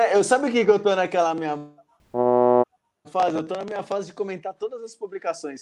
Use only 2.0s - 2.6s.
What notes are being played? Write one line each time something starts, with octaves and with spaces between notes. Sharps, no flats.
B2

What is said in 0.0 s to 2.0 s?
eu sabe o que, que eu tô naquela minha